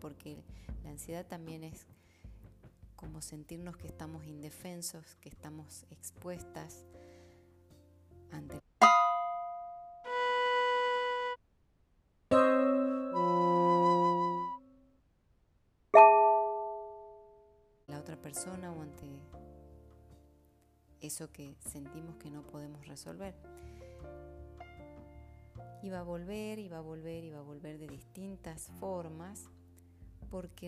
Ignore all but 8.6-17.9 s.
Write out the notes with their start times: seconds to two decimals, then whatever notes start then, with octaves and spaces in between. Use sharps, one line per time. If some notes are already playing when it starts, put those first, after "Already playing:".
8.82 F5 B5 D#6
10.08 B4
12.31 C4 C5 C#5 D#5 E6
13.14 F3 B5
15.94 G#4 E5 A5 D6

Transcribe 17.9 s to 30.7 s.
la otra persona o ante eso que sentimos que no podemos resolver. Y va a volver, y va a volver, y va a volver de distintas formas, porque